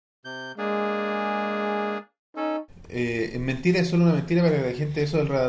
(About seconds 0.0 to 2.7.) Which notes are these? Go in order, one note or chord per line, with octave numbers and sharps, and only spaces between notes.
C3 G6
G#3 A#3 D4 G#4
C#4 D#4 A4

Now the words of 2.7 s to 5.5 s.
eh, en mentira es solo una mentira para que la gente eso del